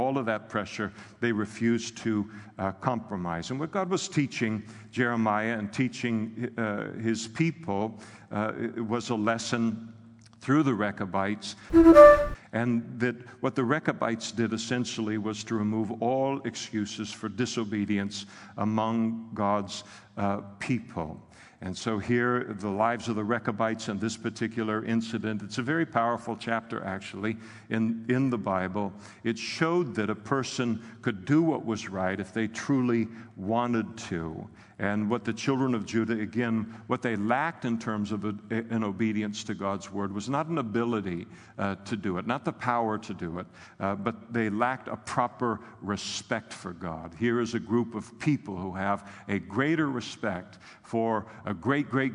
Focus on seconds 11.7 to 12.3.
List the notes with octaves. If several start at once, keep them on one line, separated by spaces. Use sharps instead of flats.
E4
E4
D5